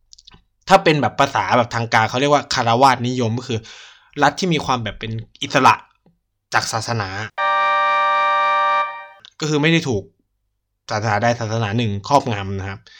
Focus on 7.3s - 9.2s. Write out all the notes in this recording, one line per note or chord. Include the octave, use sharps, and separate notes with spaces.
D5 G5 A#5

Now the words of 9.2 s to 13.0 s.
ก็คือไม่ได้ถูกศาสนาใดศาสนาหนึ่งครอบงำนะครับ